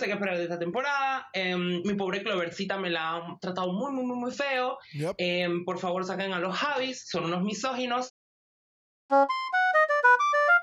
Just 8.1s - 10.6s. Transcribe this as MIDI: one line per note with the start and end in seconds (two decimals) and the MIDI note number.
9.11 9.23 61
9.29 9.48 84
9.53 9.71 78
9.74 9.84 75
9.89 10.00 74
10.04 10.15 71
10.20 10.32 86
10.33 10.48 74
10.48 10.57 77